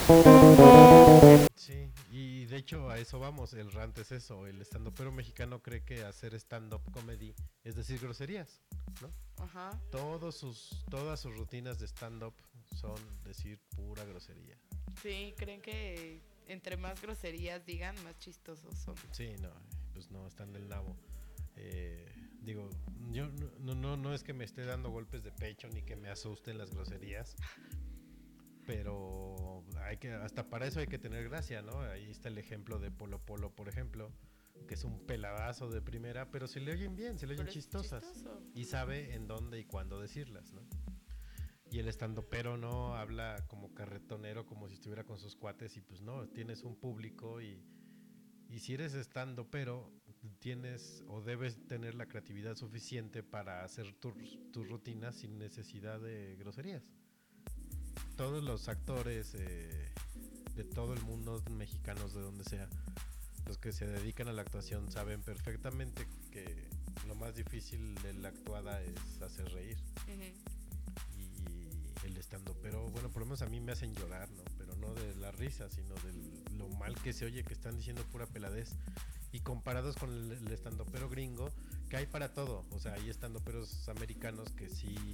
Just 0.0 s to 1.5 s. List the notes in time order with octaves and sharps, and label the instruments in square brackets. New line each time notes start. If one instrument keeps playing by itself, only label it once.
[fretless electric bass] E3
[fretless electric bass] D#3 [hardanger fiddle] C4
[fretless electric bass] D#3
[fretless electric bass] C#3 [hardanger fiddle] B3
[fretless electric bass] D#3
E3
D#3
D3